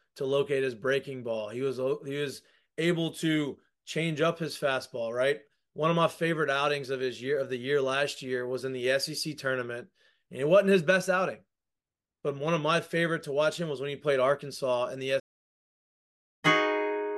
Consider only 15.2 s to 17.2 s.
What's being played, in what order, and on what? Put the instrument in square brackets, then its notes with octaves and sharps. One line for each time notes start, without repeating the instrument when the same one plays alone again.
[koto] D#4 F#4 G#4 B4 D#5